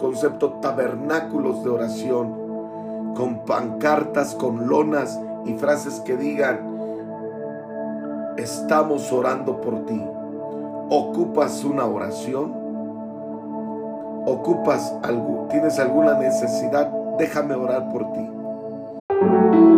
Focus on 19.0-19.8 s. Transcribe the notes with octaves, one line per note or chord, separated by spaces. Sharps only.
G4
F#3 A3
F#4
E4